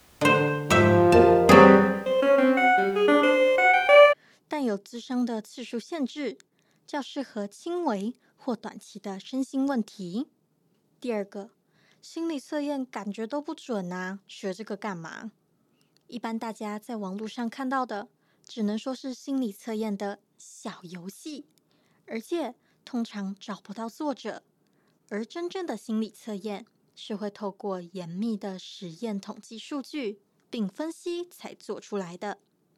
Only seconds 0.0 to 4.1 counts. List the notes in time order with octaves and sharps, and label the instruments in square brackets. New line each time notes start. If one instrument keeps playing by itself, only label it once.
[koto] D3 C5
[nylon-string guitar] G#2 [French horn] F3 [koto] G4 E5
[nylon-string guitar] G4 A#4 D#5 [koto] A5
[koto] F#3 G#4 [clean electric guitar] G3 C4 [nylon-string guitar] B4 D5
[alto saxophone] C5
C#4
C4
F#5
G3
G#4
D4
C5
F#5
G5
D5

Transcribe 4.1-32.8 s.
但有咨商的次数限制，较适合轻微或短期的身心问题。第二个。心理测验感觉都不准啊，学这个干嘛？一般大家在网络上看到的，只能说是心理测验的小游戏，而且通常找不到作者。而真正的心理测验是会透过严密的实验统计数据并分析才做出来的，